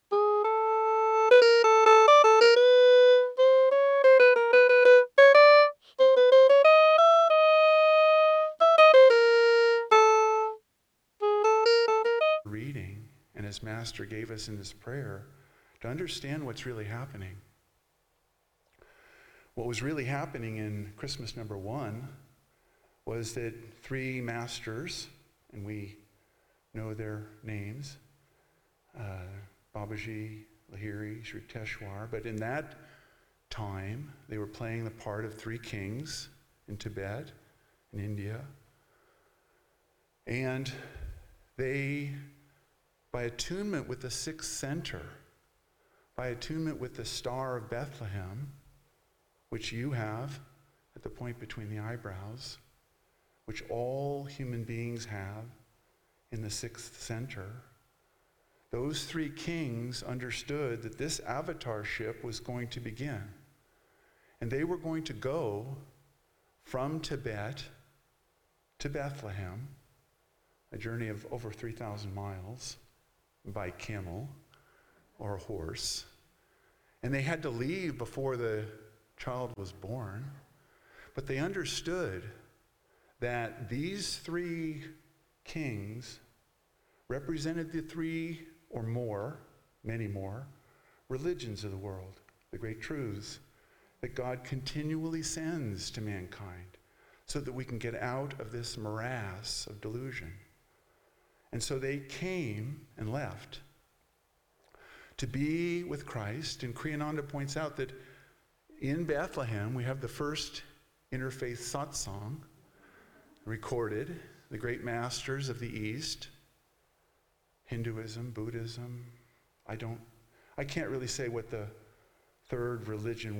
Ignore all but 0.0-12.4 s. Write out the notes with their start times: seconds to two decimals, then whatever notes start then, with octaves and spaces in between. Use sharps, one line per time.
0.12 G#4
0.44 A4
1.31 B4
1.42 A#4
1.64 A4
1.86 A4
2.08 D5
2.24 A4
2.41 A#4
2.57 B4
3.39 C5
3.72 C#5
4.04 C5
4.20 B4
4.36 A#4
4.53 B4
4.69 B4
4.85 B4
5.18 C#5
5.34 D5
5.99 C5
6.17 B4
6.32 C5
6.49 C#5
6.65 D#5
6.98 E5
7.30 D#5
8.61 E5
8.78 D#5
8.94 C5
9.10 A#4
9.92 A4
11.22 G#4
11.44 A4
11.66 A#4
11.88 A4
12.05 A#4
12.21 D#5